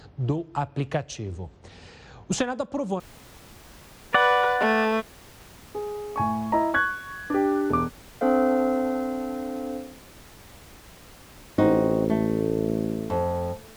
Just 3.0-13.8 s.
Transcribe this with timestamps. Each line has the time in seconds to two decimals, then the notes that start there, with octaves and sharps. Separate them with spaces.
4.14 B4 D5 F#5
4.60 A3
5.75 G#4
6.16 A2 G#5 C#6
6.52 E4 D#5 A#5
6.74 C#6 F#6 G#6
7.30 D4 G4
7.70 E1 D6
8.21 C4 D4 A4 C5 F5
11.58 A1 C4 D#4 F#4
12.10 A3
13.10 F2